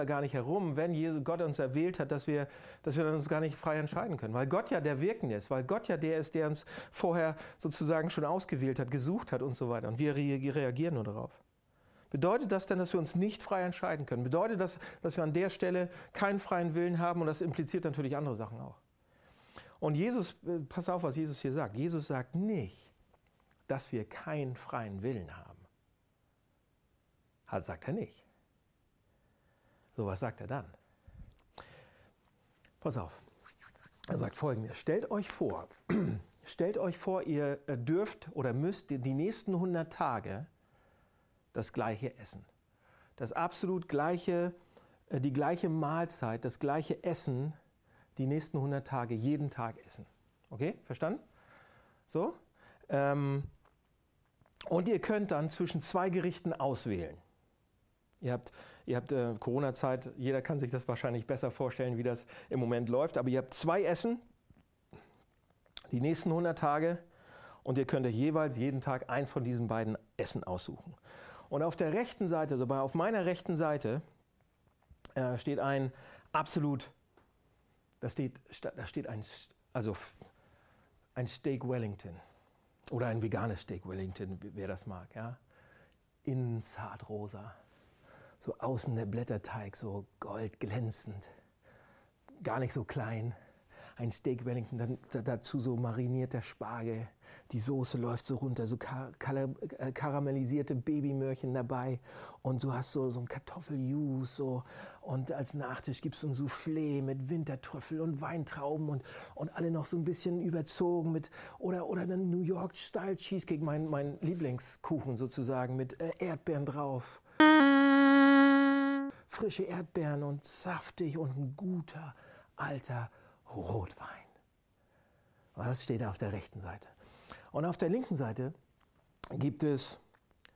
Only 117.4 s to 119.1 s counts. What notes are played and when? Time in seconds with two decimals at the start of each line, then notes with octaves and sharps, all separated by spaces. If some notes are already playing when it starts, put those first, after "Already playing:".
Already playing: D#4
117.60 C#4